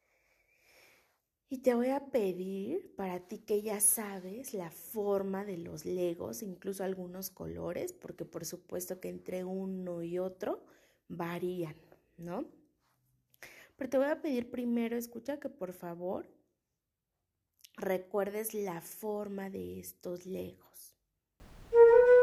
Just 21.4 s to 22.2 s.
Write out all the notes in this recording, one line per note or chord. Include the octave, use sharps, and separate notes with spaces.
A#4
A#4
B4
B4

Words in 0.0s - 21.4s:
Y te voy a pedir para ti que ya sabes la forma de los legos, incluso algunos colores, porque por supuesto que entre uno y otro varían, ¿no? Pero te voy a pedir primero, escucha que por favor recuerdes la forma de estos legos,